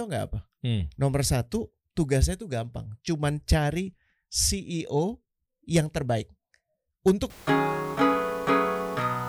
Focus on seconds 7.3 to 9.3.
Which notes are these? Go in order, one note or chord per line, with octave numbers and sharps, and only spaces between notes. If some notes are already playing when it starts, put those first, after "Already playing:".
D#3 F#3 C#4 G#4
F#3 A3 C#4 G#4 B4
F#3 A3 C#4 G#4 B4
B2 F#3 B3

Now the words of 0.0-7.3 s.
nggak apa Hmm. nomor satu tugasnya itu gampang cuman cari CEO yang terbaik untuk